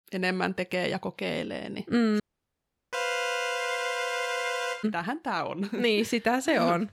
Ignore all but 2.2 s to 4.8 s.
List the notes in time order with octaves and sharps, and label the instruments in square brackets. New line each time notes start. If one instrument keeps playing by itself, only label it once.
[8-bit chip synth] B4 C5 F5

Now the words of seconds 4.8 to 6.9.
sitähän tämä on. Niin, sitä se on.